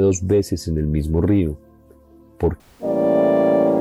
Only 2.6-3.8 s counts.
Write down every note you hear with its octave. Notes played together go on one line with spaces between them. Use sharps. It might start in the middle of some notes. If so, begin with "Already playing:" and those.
A2 E3 G3 A#3 C#4 D5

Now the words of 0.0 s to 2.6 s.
dos veces en el mismo río. ¿Por